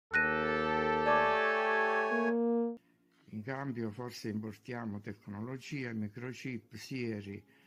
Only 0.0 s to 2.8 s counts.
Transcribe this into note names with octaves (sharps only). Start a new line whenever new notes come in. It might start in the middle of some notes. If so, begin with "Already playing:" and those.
D#2 G4 A4 F#6 A#6 D#7
A3 C#5 D5 G#5 A5 D6
A#3